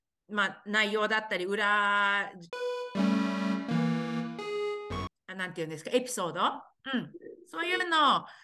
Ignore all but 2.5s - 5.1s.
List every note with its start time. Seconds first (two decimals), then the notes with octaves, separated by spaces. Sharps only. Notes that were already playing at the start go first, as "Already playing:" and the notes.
2.53 B4
2.95 G3 A3 C#4
3.68 E3 A#3
4.39 G#4
4.90 G1 F#2 C#6